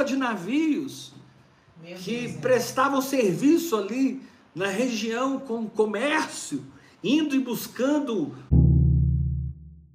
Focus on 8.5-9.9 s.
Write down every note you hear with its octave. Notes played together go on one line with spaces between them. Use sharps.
D2 C3 E3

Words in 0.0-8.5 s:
de navios Meu que Deus, é. prestavam serviço ali na região com comércio, indo e buscando